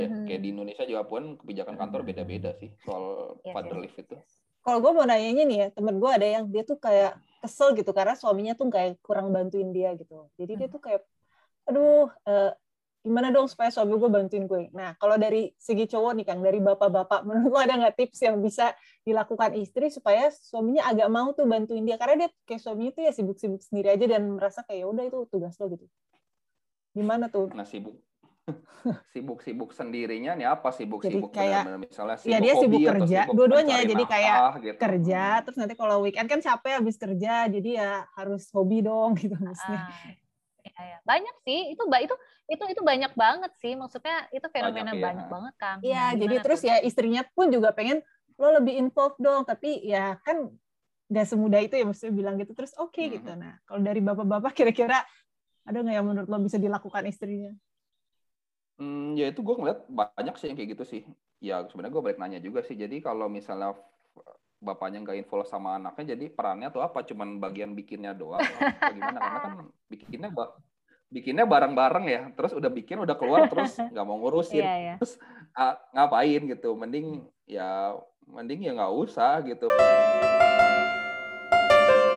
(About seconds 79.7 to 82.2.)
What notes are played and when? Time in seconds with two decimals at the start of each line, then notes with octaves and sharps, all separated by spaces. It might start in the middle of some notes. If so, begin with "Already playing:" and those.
Already playing: C5 D5
79.79 E5
80.22 E5
80.40 F5
80.59 F5
81.52 F5
81.70 D5
81.88 C5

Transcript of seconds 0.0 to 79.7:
ya. Hmm. Kayak di Indonesia juga pun kebijakan kantor beda-beda sih soal yes, father leave itu. Kalau gue mau nanya nih ya temen gue ada yang dia tuh kayak kesel gitu karena suaminya tuh kayak kurang bantuin dia gitu jadi dia hmm. tuh kayak aduh uh, gimana dong supaya suami gue bantuin gue? Nah kalau dari segi cowok nih kang dari bapak-bapak menurut lo ada nggak tips yang bisa dilakukan istri supaya suaminya agak mau tuh bantuin dia? Karena dia kayak suaminya tuh ya sibuk-sibuk sendiri aja dan merasa kayak ya udah itu tugas lo gitu. Gimana tuh? Nah sibuk. Sibuk-sibuk sendirinya nih apa? Sibuk-sibuk kayak benar -benar, misalnya sibuk ya dia sibuk kerja. dua-duanya jadi kayak gitu. kerja terus nanti kalau weekend kan capek habis kerja jadi ya harus hobi dong gitu maksudnya. Ah, ya, ya. banyak sih itu itu itu itu banyak banget sih maksudnya itu fenomena banyak, ya. banyak banget kan iya nah, jadi terus ya istrinya pun juga pengen lo lebih involved dong tapi ya kan nggak semudah itu ya maksudnya bilang gitu terus oke okay, hmm. gitu nah kalau dari bapak-bapak kira-kira ada nggak yang menurut lo bisa dilakukan istrinya Hmm, ya itu gue ngeliat banyak sih yang kayak gitu sih. Ya sebenarnya gue balik nanya juga sih. Jadi kalau misalnya bapaknya nggak info sama anaknya, jadi perannya tuh apa? Cuman bagian bikinnya doang? Bagaimana? Karena kan bikinnya bikinnya bareng-bareng ya. Terus udah bikin, udah keluar, terus nggak mau ngurusin. yeah, yeah. Terus uh, ngapain gitu? Mending ya, mending ya nggak usah gitu.